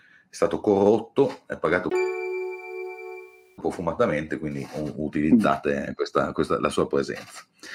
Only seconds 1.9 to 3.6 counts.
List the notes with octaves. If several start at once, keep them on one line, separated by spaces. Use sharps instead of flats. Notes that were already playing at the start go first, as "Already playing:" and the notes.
F#4 A4 D7